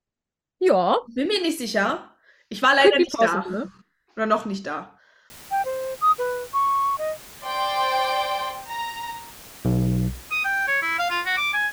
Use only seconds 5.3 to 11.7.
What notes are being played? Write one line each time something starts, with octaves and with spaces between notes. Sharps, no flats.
G5
C5
D#6
B4
C#6
D#5
C5 D5 G5 C6
A#5
B1
D#6
G5
C#5
E4
F5
F4
F#4
D6
G#5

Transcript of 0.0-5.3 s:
Ja, Bin mir nicht sicher. Ich war leider nicht da. possible. Oder noch nicht da.